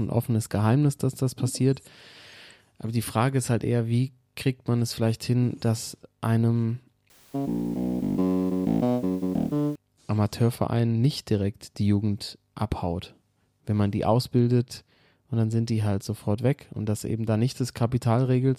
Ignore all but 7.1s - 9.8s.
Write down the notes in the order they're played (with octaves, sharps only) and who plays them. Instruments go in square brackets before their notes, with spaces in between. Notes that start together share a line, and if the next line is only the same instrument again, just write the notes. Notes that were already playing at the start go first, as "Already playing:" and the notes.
[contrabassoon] C#3
A#1
B1
G1
F#2
F#2
A1
B2
F#2
F#2
D#1
D3